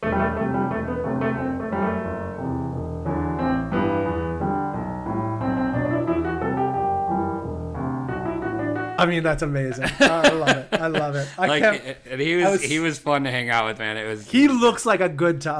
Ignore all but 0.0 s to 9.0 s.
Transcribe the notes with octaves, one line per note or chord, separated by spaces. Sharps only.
E1 A3
G3
A3
D2 C3 G3 A3
G3
E1 A3
B3
D2 C3 F#3 A3
A3
F#1 C4
A3
F#2 F#3 G3
A3
F#1
E2 C3
E1
E2 D3 F#3
A1 C4
G2 E3 B3
E2
D3 G3
B1
A2 G3
B1 C4
C4
B2 F#3 D4
D4
E4
E2 E4
F#4
C3 G3 A4
G4
F#1 G4
F#2 E3 G3
E1
D2 C3
B1 F#4
E4
A2 E3 F#4
D4
F#4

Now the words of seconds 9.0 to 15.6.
I mean, that's amazing. I love it. I love it. I like and he was, was- he was fun to hang out with, man. It was He looks like a good time.